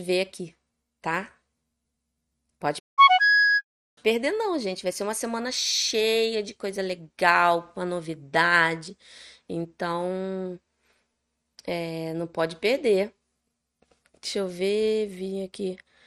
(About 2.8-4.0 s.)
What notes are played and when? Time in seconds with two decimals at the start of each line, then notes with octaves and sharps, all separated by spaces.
2.98 C#6
3.09 F#5
3.20 G#6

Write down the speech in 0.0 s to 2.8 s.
vê aqui, tá? Pode